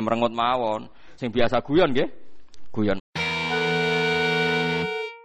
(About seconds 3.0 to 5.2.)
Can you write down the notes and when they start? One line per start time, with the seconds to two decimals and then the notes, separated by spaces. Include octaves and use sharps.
3.16 E2 A#4
3.50 A4 F#5